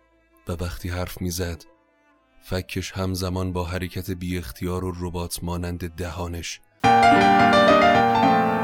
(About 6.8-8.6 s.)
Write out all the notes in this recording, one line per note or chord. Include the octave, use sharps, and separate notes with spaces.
A#2 G5
F5
G3 D4
G5
A#2 F5
D5
G3 D4 D#5
F5
A#2 G5
A5
F3 A3 C4 G5